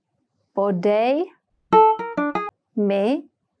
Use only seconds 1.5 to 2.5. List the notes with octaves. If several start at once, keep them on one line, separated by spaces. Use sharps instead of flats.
A4
A#4
D4
G#4